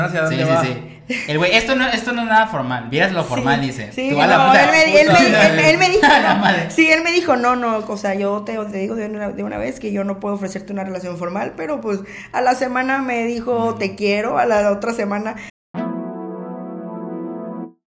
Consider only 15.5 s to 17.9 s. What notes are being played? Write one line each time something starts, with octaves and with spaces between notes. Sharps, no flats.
F3 F#3 A3 B3 E4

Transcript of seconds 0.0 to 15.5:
¿Hacia Sí, dónde sí, va? sí. El güey, esto no, esto no es nada formal. Vieras lo formal, Sí, dice. Sí, Tú a la no, puta- él, me, él, me, puta él- él me dijo, no, sí, él me dijo, no, no, o sea, yo te, te digo de una, de una vez que yo no puedo ofrecerte una relación formal, pero pues a la semana me dijo, te quiero, a la otra semana